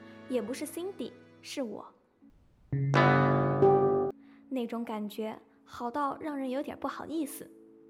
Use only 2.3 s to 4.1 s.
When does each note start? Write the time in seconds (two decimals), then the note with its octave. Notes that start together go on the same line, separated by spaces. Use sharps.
2.73 C#3
2.94 G1 E3 B3
3.62 G4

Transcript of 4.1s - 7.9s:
那种感觉好到让人有点不好意思。